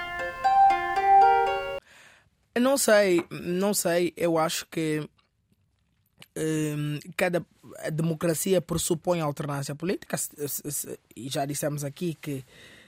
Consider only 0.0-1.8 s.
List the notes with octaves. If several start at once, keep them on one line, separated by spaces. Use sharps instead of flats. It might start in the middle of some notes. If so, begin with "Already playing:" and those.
Already playing: F4
C5
G5
F4
G4
A#4
C#5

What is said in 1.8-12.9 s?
Não sei, não sei. Eu acho que um, cada a democracia pressupõe alternância política e já dissemos aqui que